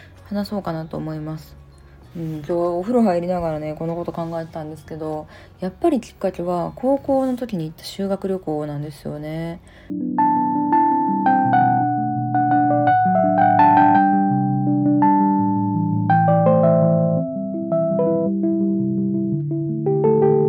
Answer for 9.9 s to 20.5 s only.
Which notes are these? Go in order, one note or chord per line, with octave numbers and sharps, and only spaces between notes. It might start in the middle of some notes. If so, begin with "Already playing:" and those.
Already playing: F#3 D4 E4
B3
D4 A5
B3
D4
E4 A5
C4
G3
C4 G5
B2
F#5
B2
D4
A3
B2
D4 F#5
D4 F#5
B2 D5
A2 F#5
F#3
E5
D4
G5
A2 F#5
D4 A5
D4 G5
G3 G5
G3
C3
C3
D4
D4
G3 A5
G3
A2
A2
E3
A2
E3 G5
E3 D5
A3 C5
E3 E5
E3
E3
C4
G3
E4
E3 E5
G3
B4
E4
G3
E4
G3
C3
G3
E4
D3
E4
A3
D3 G4
A3 A4
D3 G4